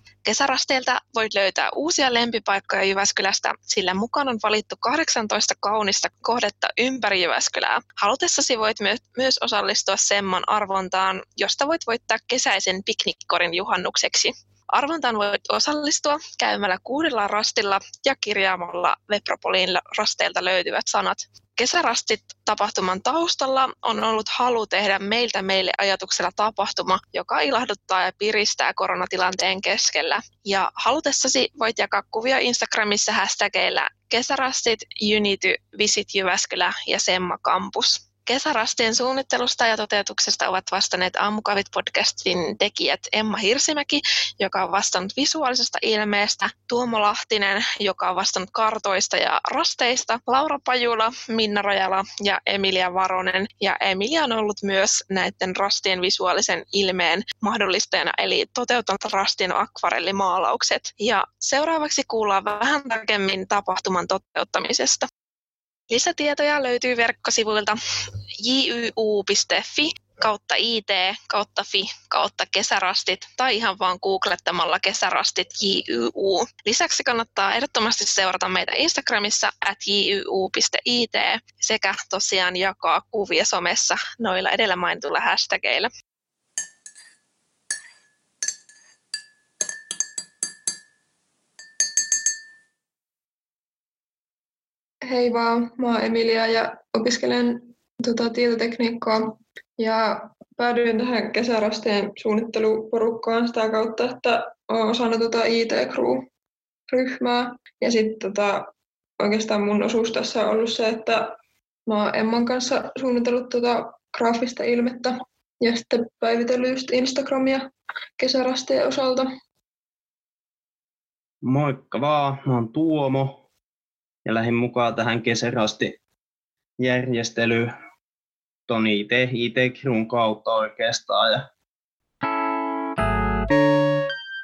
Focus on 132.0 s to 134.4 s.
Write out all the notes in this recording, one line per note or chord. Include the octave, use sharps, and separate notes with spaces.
C#4 E4 A4
G#1 F#3 A3 G#4 E5
D3 C#5 A#5
G6